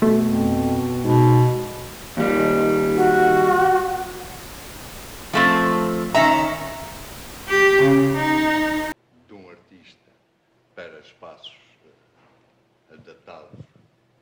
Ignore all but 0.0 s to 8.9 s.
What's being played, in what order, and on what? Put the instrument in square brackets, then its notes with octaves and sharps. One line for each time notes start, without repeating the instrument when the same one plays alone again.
[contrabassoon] B2 [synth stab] A3
[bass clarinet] F2
[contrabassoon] G#2 [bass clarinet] B2
[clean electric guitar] D#2 G3
[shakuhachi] F#4
[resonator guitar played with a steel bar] F3 A3 C4
D#3 C#4 E5 A#5
[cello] G4
C#3
D#4